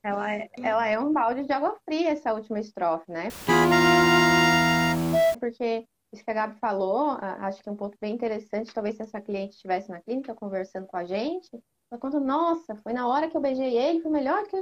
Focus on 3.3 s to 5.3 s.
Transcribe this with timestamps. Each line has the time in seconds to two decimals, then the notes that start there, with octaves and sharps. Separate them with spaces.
3.48 E2 F4 G#4 B5
3.71 F5 A#5
5.13 E5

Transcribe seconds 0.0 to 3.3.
Ela é, ela é um balde de água fria, essa última estrofe, né?